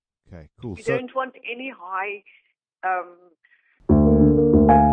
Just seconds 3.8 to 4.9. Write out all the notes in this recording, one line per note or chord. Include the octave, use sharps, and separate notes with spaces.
D2
A#3
D3
A#3
D2
F5 G#5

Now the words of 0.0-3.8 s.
Okay. Cool. We So, don't want any high um,